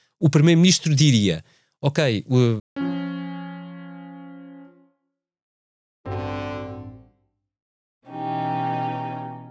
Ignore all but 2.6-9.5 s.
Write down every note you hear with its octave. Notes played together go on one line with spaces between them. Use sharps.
F3 C#4
A1 G2 D3 C4 F#4
B2 E3 C#4 D#4 G4